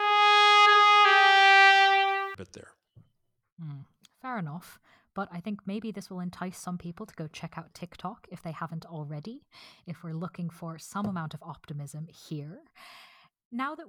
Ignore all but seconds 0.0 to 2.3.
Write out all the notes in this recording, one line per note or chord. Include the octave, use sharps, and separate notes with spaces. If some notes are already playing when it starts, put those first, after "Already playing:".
Already playing: G#4
G#4
G4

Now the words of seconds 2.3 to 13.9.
bit there. Mm, fair enough. But I think maybe this will entice some people to go check out TikTok if they haven't already, if we're looking for some amount of optimism here now that